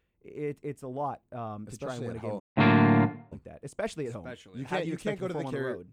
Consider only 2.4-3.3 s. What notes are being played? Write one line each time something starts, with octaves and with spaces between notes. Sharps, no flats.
A2 D3 F#3 G#3 A#3 F4